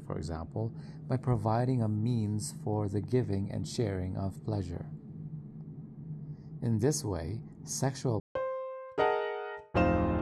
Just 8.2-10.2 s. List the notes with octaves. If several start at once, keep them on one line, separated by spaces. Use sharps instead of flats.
C5
G#4 A#4 D#5 F#5 A5
D1 F2 D#4 F4 C5 E7